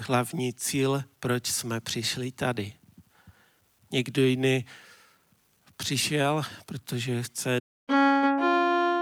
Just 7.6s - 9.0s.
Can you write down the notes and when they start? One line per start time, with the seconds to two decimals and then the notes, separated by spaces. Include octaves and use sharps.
7.89 C#4
8.39 F4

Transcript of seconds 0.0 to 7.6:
hlavní cíl, proč jsme přišli tady. Někdo jiný přišel, protože chce